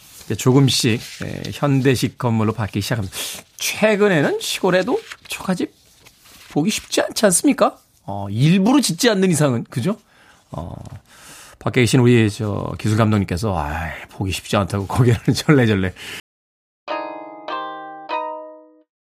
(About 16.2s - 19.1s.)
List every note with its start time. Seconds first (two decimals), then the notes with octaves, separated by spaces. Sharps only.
16.88 D3 E3 D#4 G#4
17.48 D#3 G4 C5
18.09 D#4 B4 D#5 A#5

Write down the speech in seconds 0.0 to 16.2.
조금씩 예, 현대식 건물로 바뀌기 시작합니다. 최근에는 시골에도 초가집 보기 쉽지 않지 않습니까? 어, 일부러 짓지 않는 이상은, 그죠? 어, 밖에 계신 우리 저 기술 감독님께서 아, 보기 쉽지 않다고 고개를 절레절레